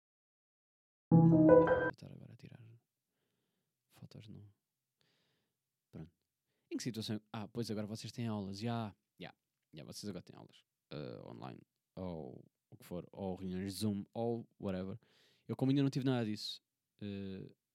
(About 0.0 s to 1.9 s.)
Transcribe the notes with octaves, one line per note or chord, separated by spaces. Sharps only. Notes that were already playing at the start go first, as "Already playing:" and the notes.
E3
D#4
B4
G6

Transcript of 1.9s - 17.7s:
eu estar agora a tirar fotos, não. Em que situação? Ah, pois agora vocês têm aulas, já, já, já, vocês agora têm aulas ah, online, ou o que for, ou reuniões de Zoom, ou whatever. Eu, como ainda não tive nada disso, eh,